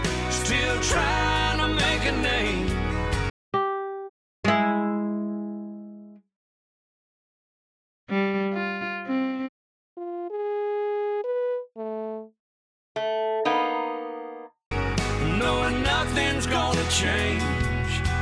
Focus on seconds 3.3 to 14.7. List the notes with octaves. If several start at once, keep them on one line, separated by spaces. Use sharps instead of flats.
G4
G#3 E4
G3
F4
C4
F4
G#4
B4
A3
A3
A#3 B3 D#4